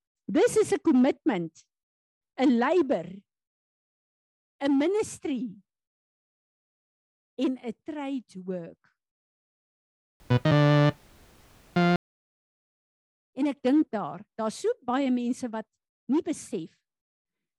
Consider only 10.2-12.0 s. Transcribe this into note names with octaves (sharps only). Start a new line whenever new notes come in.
B2
D#3
D3
F3